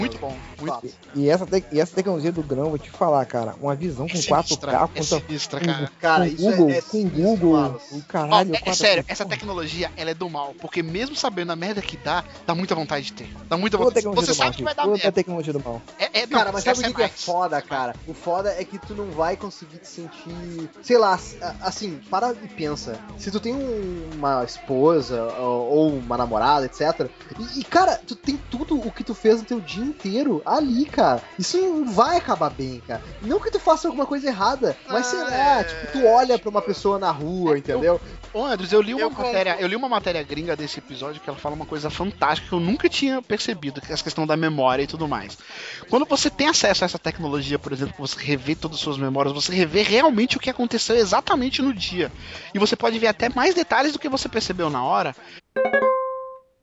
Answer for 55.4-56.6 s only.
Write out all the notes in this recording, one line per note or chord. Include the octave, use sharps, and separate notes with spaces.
C5
F#5
C#5
C5